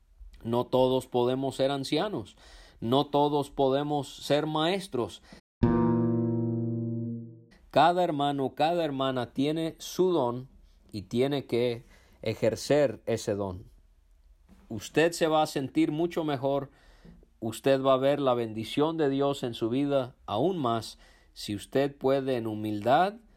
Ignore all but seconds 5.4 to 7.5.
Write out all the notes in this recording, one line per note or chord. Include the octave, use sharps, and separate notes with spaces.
A#2 E3